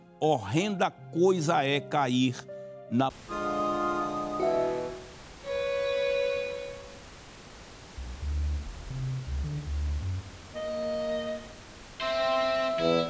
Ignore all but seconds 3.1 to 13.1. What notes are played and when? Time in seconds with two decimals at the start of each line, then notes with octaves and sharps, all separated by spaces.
3.29 D3 F3 G#3 F4 D#6
4.40 B2 E3 F#4 D#5 E5
5.44 B4 C#5
7.97 B1
8.22 D2
8.66 E1
8.90 C3
9.27 C#2
9.44 D3
9.67 D2
10.02 F#2
10.55 A#3 D#5
12.01 C4 C5 E5
12.79 E2 E4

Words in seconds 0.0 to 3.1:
horrenda coisa é cair na